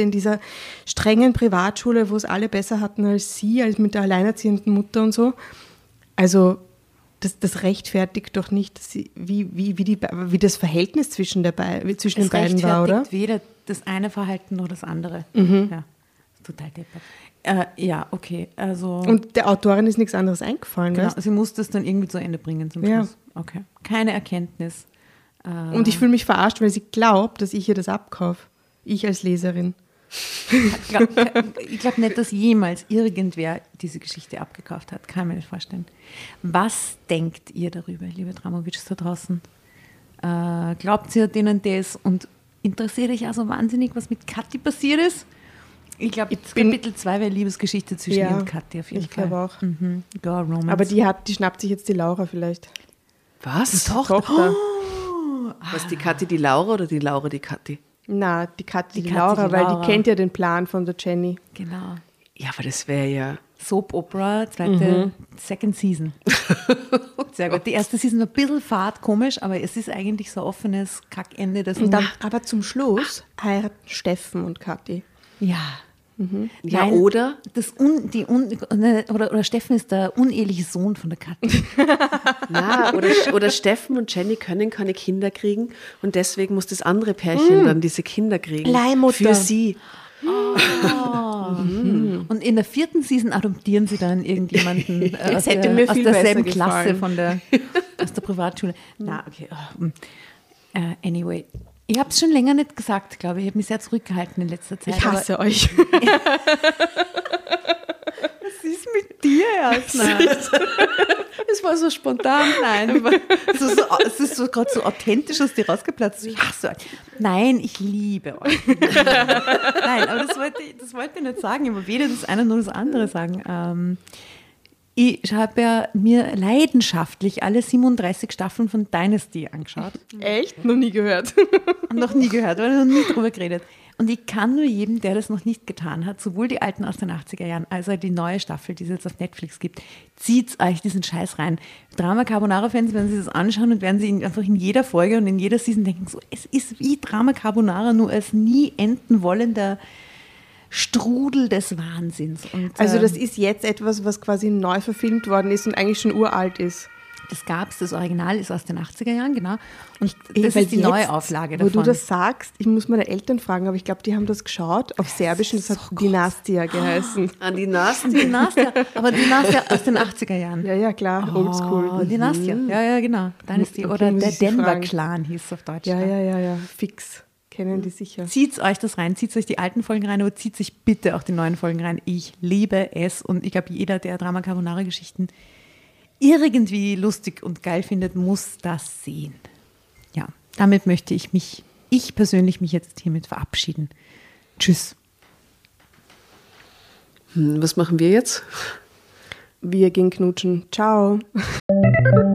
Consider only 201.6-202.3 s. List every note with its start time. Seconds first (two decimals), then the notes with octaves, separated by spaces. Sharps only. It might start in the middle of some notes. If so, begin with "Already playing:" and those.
201.69 G3
201.83 B2 E5
201.94 E5
201.99 B2
202.05 C5
202.13 G3 A4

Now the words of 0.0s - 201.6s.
in dieser strengen Privatschule, wo es alle besser hatten als sie, als mit der alleinerziehenden Mutter und so. Also das, das rechtfertigt doch nicht, sie, wie, wie, wie, die, wie das Verhältnis zwischen, der, Be- zwischen den Es beiden war, oder? Mhm. rechtfertigt weder das eine Verhalten noch das andere. Ja, total deppert. Äh, ja, okay, also Und der Autorin ist nichts anderes eingefallen. genau, weißt? sie muss das dann irgendwie zu Ende bringen zum Ja. Schluss. Okay, keine Erkenntnis. Äh, Und ich fühle mich verarscht, weil sie glaubt, dass ich ihr das abkaufe. Ich als Leserin. Ich glaube glaub nicht, dass jemals irgendwer diese Geschichte abgekauft hat. Kann ich mir nicht vorstellen. Was denkt ihr darüber, liebe Dramovics da draußen? Äh, glaubt ihr denen das und interessiert euch auch so wahnsinnig, was mit Kathi passiert ist? Ich glaube, bin- Kapitel 2 wäre Liebesgeschichte zwischen Ja, ihr und Kathi auf jeden ich Fall. glaube auch. Mhm. Girl Romance. Aber die, hat, die schnappt sich jetzt die Laura vielleicht. Was? Tochter. Was, die Kathi die Laura oder die Laura die Kathi? Na, die Kathi, die, Die Kathi, Laura, die weil Laura. die kennt ja den Plan von der Jenny. Genau. Ja, aber das wäre ja. Soap Opera, zweite, Second Season. Sehr gut. Die erste Season war ein bisschen fad, komisch, aber es ist eigentlich so ein offenes Kackende. Das Und dann, aber zum Schluss heiraten Steffen und Kathi. ja. Ja, Nein, oder? Das un, die un, ne, oder, oder Steffen ist der uneheliche Sohn von der. Na, oder, oder Steffen und Jenny können keine Kinder kriegen und deswegen muss das andere Pärchen dann diese Kinder kriegen. Leihmutter. Für sie. Und in der vierten Season adoptieren sie dann irgendjemanden äh, aus, der, aus derselben Klasse von der, aus der Privatschule. Na, okay. oh. Äh, anyway. Ich habe es schon länger nicht gesagt, glaube ich. Ich habe mich sehr zurückgehalten in letzter Zeit. Ich hasse euch. Was ist mit dir, Jasna? Es war so spontan. Nein, es ist so, es ist so gerade so authentisch aus dir rausgeplatzt. Ich hasse euch. Nein, ich liebe euch. Nein, aber das wollte, ich, das wollte ich nicht sagen. Ich will weder das eine noch das andere sagen. Ähm, ich habe ja mir leidenschaftlich alle 37 Staffeln von Dynasty angeschaut. Echt? Noch nie gehört. noch nie gehört oder noch nie drüber geredet. Und ich kann nur jedem, der das noch nicht getan hat, sowohl die alten aus den 80er Jahren als auch die neue Staffel, die es jetzt auf Netflix gibt, zieht euch diesen Scheiß rein. Drama Carbonara-Fans werden sich das anschauen und werden sie in- einfach in jeder Folge und in jeder Season denken, so, es ist wie Drama Carbonara, nur als nie enden wollender Strudel des Wahnsinns. Und, Also das ähm, ist jetzt etwas, was quasi neu verfilmt worden ist und eigentlich schon uralt ist. das gab es, das Original ist aus den 80er Jahren, genau. Und das ist die jetzt, neue Auflage Wo davon. du das sagst, ich muss meine Eltern fragen, aber ich glaube, die haben das geschaut auf Serbisch und das hat Dynastia geheißen. An die Nasen. Dynastia, aber Dynastia aus den 80er Jahren. Ja, ja, klar, oldschool. Oh, Dynastia, ja, ja, genau. Dynasty. Okay, Oder der ich sie Denver fragen. Clan hieß es auf Deutsch. Ja, ja, ja, ja, fix. Kennen die sicher. Zieht euch das rein, zieht euch die alten Folgen rein, aber zieht sich bitte auch die neuen Folgen rein. Ich liebe es und ich glaube, jeder, der Drama Carbonara Geschichten irgendwie lustig und geil findet, muss das sehen. Ja, damit möchte ich mich, ich persönlich mich jetzt hiermit verabschieden. Tschüss. Hm, Was machen wir jetzt? Wir gehen knutschen. Ciao.